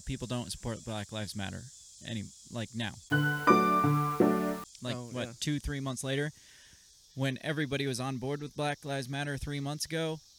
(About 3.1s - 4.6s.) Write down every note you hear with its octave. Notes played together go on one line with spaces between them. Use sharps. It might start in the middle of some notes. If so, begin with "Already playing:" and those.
D3 F#6
F#3 A3 D4 D6
D3
F#3 A3 D4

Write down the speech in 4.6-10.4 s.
like Oh, what yeah. two three months later, when everybody was on board with Black Lives Matter three months ago.